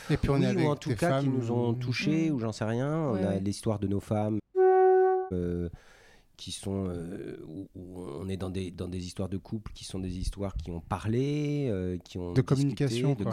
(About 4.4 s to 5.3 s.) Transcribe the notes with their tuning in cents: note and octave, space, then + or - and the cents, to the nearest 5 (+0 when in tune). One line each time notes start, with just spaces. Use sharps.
F#4 +25